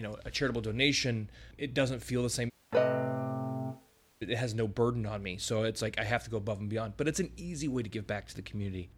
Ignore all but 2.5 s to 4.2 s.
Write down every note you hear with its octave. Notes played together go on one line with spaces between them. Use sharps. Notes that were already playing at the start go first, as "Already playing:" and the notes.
A2 C3 A4 B4 D#5